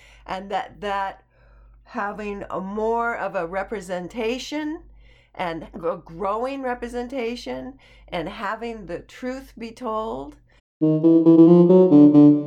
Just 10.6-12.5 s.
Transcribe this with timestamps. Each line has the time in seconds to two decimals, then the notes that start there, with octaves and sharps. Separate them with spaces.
10.82 D#3
11.04 E3
11.26 E3
11.38 E3
11.47 F3
11.69 F#3
11.91 D3
12.14 D3